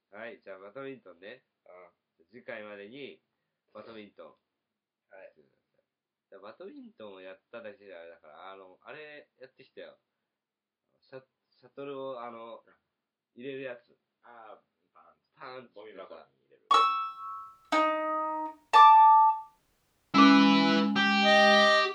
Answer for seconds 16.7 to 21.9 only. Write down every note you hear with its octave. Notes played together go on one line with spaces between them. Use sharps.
C#6 E6
D#4
A5 D6
G#3 C#4 E4 B4 D6
G4
D#5